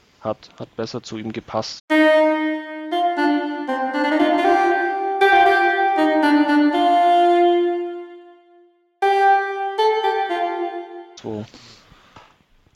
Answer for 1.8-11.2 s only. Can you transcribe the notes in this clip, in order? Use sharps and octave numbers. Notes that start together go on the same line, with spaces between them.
D#4
F4
D4
C4
D4
D4
D#4
F4
F4
G4
G4
F4
G4
D#4
D4
D4
F4
G4
A4
G4
F4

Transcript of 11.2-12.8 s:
So.